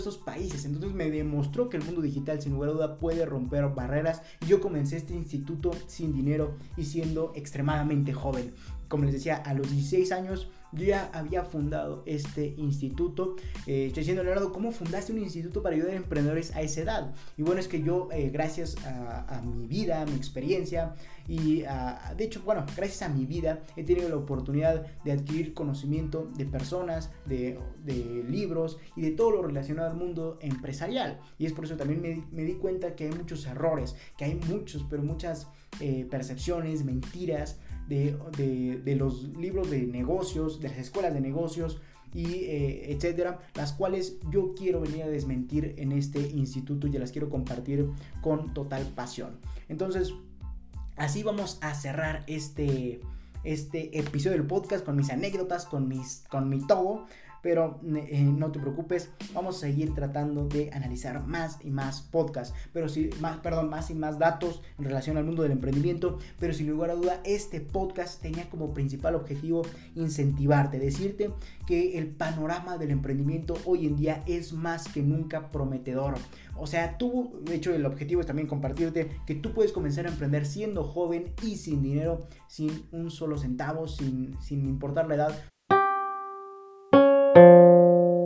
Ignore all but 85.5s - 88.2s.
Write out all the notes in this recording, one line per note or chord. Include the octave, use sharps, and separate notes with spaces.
G4
C#4
F3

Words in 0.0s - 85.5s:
estos países. Entonces me demostró que el mundo digital sin lugar a duda puede romper barreras. Yo comencé este instituto sin dinero y siendo extremadamente joven. Como les decía, a los 16 años yo ya había fundado este instituto. Eh, estoy diciendo, Leonardo, ¿cómo fundaste un instituto para ayudar a emprendedores a esa edad? Y bueno, es que yo, eh, gracias a, mi vida, a mi experiencia, y de hecho, bueno, gracias a mi vida he tenido la oportunidad de adquirir conocimiento de personas, de, libros y de todo lo relacionado al mundo empresarial. Y es por eso también me, di cuenta que hay muchos errores, que hay muchos, pero muchas eh, percepciones, mentiras de, los libros de negocios, de las escuelas de negocios y eh, etcétera, las cuales yo quiero venir a desmentir en este instituto y las quiero compartir con total pasión. Entonces, así vamos a cerrar este, este episodio del podcast con mis anécdotas, con, mis, con mi todo. Pero eh, no te preocupes, vamos a seguir tratando de analizar más y más podcasts, pero si más, perdón, más y más datos en relación al mundo del emprendimiento, pero sin lugar a duda este podcast tenía como principal objetivo incentivarte, decirte que el panorama del emprendimiento hoy en día es más que nunca prometedor. O sea, tú, de hecho el objetivo es también compartirte que tú puedes comenzar a emprender siendo joven y sin dinero, sin un solo centavo, sin, sin importar la edad,